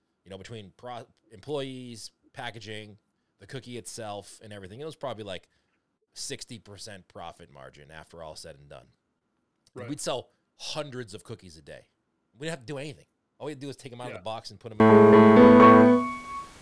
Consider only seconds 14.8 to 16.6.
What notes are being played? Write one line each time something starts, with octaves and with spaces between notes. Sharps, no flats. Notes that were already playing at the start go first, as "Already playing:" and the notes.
Already playing: A2
G#3
A2
B3
A2 C#6